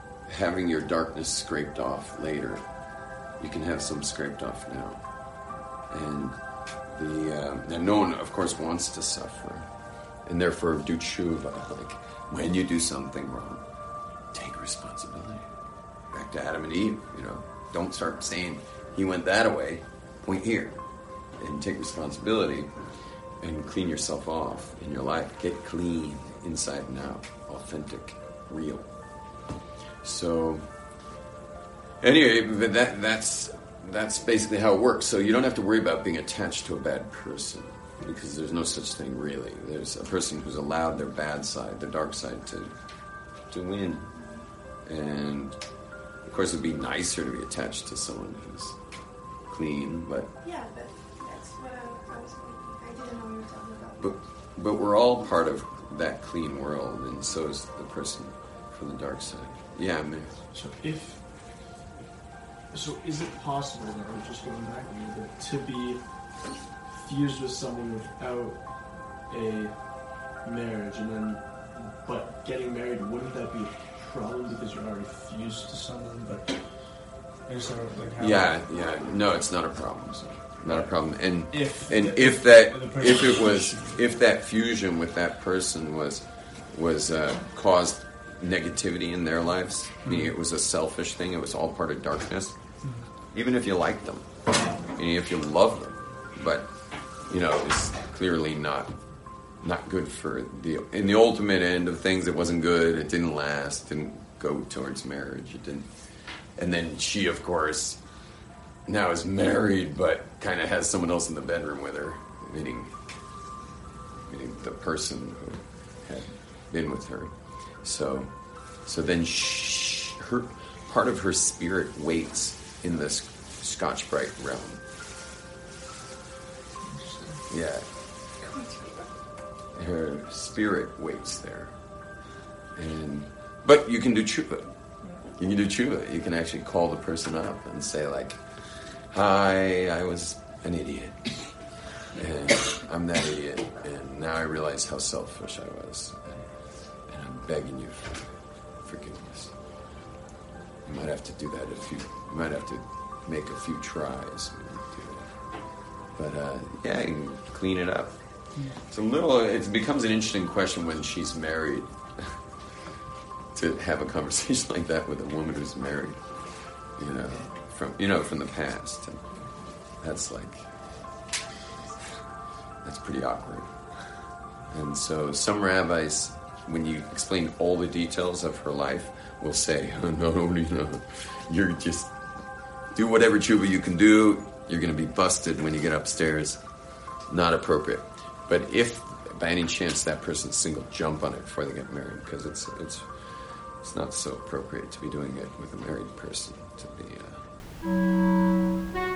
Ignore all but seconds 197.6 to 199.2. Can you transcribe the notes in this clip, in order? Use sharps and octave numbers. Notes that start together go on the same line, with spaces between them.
F#3 E4
F#4